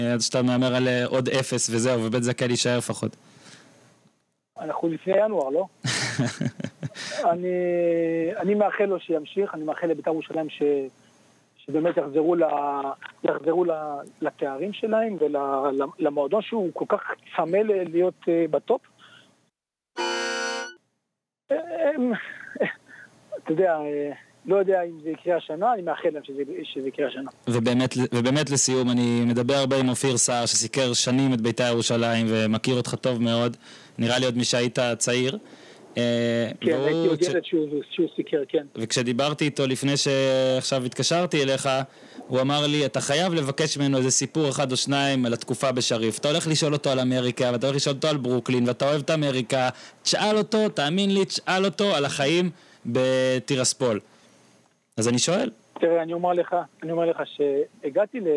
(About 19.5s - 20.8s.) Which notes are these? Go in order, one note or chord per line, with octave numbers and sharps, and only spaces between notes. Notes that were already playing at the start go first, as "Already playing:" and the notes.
A#3 C4 F4 A5 F#6